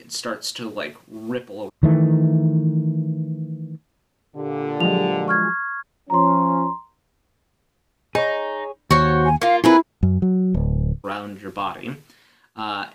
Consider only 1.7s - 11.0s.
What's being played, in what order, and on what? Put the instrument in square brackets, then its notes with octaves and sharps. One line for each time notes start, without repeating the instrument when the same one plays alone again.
[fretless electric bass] D#3 E3 A3
[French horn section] A#2 D3 G4
[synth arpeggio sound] F3 F#3 G#3 [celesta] F7
[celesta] C#6 F6 G#6
[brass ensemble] F3 C#4 [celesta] A#5 C6
[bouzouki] D#4 [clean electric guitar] G#4 C#5
[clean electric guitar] D#2 [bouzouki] F#4 C5 C#5
[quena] G#5
[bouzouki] A#3 F4 [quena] F5
[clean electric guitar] B3 C4 F4 [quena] E4 [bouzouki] G#4 A#4 B4
[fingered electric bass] F#2
F#3
D1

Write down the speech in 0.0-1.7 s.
and starts to like ripple